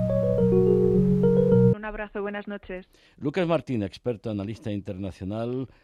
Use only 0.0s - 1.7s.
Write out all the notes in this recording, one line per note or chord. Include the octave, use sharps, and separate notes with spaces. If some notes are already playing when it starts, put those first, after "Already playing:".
Already playing: A#2 F#3 D#5
C#5
B4
B2 F#3 A#4
F#4
G#4
C#3 F#3
A#4
B4
B2 F#3 A#4